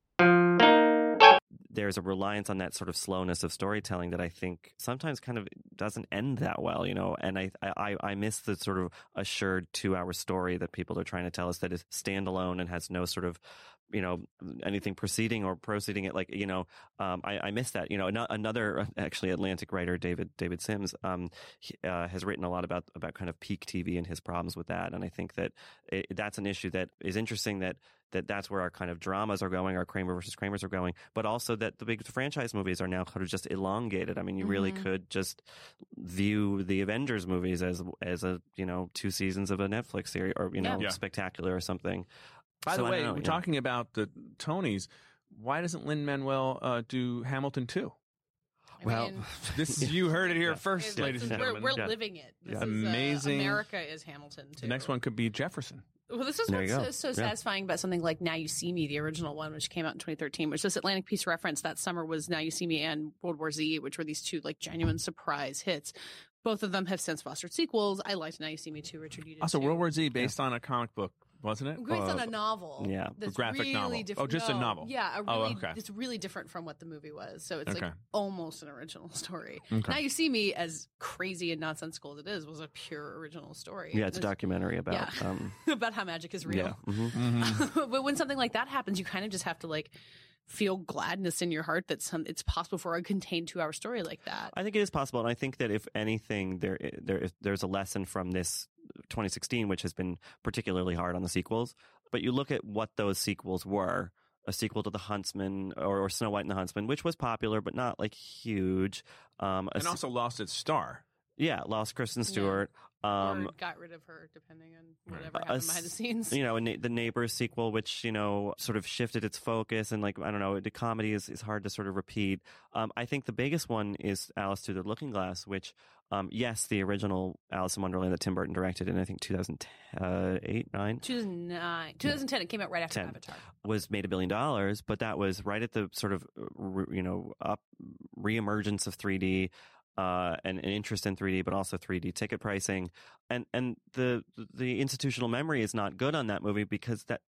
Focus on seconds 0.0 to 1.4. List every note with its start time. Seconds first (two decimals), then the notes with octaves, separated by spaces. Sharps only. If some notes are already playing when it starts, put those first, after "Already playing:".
0.19 F3
0.60 A#3 D#4
1.20 A4 C#5 G5 G#5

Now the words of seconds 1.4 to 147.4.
there's a reliance on that sort of slowness of storytelling that I think sometimes kind of doesn't end that well, you know. And I I I miss the sort of assured two hour story that people are trying to tell us that is standalone and has no sort of you know anything preceding or proceeding it like you know um, I, I miss that you know another actually Atlantic writer David David Sims um, he, uh, has written a lot about about kind of peak TV and his problems with that and I think that it, that's an issue that is interesting that that that's where our kind of dramas are going our Kramer versus Kramers are going but also that the big franchise movies are now kind of just elongated I mean you really Mhm. could just view the Avengers movies as as a you know two seasons of a Netflix series or you know Yeah. spectacular or something By So the way, know, we're yeah. talking about the Tonys. Why doesn't Lin Manuel uh, do Hamilton too? Well, mean- this you heard it here Yeah. first, It's- ladies and we're, gentlemen. we're Yeah. living it. This Yeah. is, uh, Amazing. America is Hamilton too. The next one could be Jefferson. Well, this is There what's you so, so Yeah. satisfying about something like Now You See Me, the original one, which came out in 2013, which this Atlantic Piece reference that summer was Now You See Me and World War Z, which were these two like genuine surprise hits. Both of them have since fostered sequels. I liked Now You See Me too, Richard. You did Also, too. World War Z based on a comic book, wasn't it? Based on a novel. yeah, a that's graphic really novel. different- Oh, just a novel. Yeah, a Oh, okay. it's really different from what the movie was. So it's Okay. like almost an original story. Okay. Now You See Me, as crazy and nonsensical as it is, was a pure original story. Yeah, it's a documentary about. Yeah. Um, about how magic is real. yeah. mhm. but when something like that happens, you kind of just have to like feel gladness in your heart that some it's possible for a contained two hour story like that. I think it is possible, and I think that if anything, there there is, there's a lesson from this 2016, which has been particularly hard on the sequels. But you look at what those sequels were. a sequel to The Huntsman or, or Snow White and the Huntsman, which was popular but not like huge. Um, a and se- also lost its star. Yeah, lost Kristen Stewart. Um, or got rid of her, depending on whatever happened s- behind the scenes. You know, and the Neighbors sequel, which you know sort of shifted its focus, and like I don't know, the comedy is, is hard to sort of repeat. Um, I think the biggest one is Alice Through the Looking Glass, which, um, yes, the original Alice in Wonderland that Tim Burton directed in I think 2008, nine 2009, 2010, it came out right after 10 Avatar. was made a billion dollars, but that was right at the sort of uh, you know up reemergence of 3D. Uh, and an interest in 3D, but also 3D ticket pricing, and and the the institutional memory is not good on that movie because that